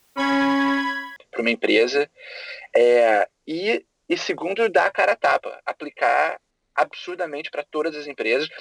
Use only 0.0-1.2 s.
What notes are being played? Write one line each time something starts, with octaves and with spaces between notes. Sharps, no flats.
C#4 B5 G#6